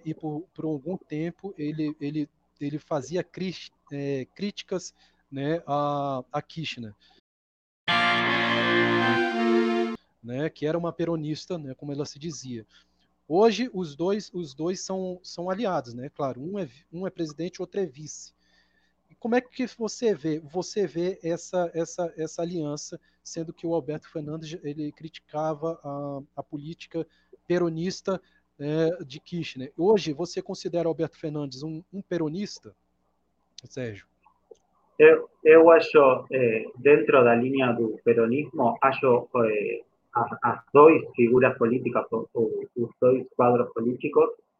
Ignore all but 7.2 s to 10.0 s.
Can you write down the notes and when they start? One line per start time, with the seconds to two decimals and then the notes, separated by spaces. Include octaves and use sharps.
7.88 A#2 F3 F5 D6
8.27 C#4 F4 D5
8.61 D4 F4 C5
9.01 B3 G5
9.34 A#3 A4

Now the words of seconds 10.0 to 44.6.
né, que era uma peronista, né, como ela se dizia. Hoje os dois, os dois são, são aliados, né? Claro, um é, um é presidente, outro é vice. Como é que você vê, você vê essa, essa, essa aliança, sendo que o Alberto Fernandes ele criticava a, a política peronista é, de Kirchner. Hoje, você considera Alberto Fernandes um, um peronista, Sérgio? Eu, eu acho, eh, dentro da linha do peronismo, acho eh, as, as duas figuras políticas, os dois quadros políticos,